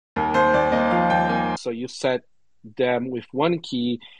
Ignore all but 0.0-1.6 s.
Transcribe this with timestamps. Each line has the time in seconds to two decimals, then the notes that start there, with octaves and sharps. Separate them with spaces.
0.16 D#2 A#4
0.34 D#2 C5
0.54 D#2 D5
0.72 A#3 D#5
0.91 F3 F5
1.10 D#2 G5
1.29 A#3 G#5